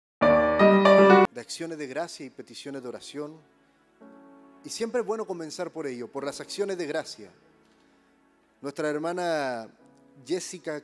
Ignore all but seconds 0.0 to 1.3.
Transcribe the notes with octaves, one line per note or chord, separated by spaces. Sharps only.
D#2 D5
G3 D#5
D5
G3
F#4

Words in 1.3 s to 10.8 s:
de acciones de gracia y peticiones de oración. Y siempre es bueno comenzar por ello, por las acciones de gracia. Nuestra hermana Jessica